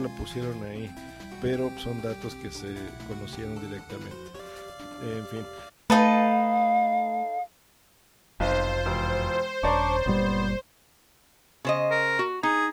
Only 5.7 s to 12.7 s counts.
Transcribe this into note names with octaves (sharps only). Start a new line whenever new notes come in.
A3 D#4 A4 B4 F5
F1 B1 F4 C5
E1
D#1 D4 C#5 D5 A#5 C#6 D6
F#1 A#2 G3 B3
C#3 C5 D#5
A#4
F#4
D#4 G#4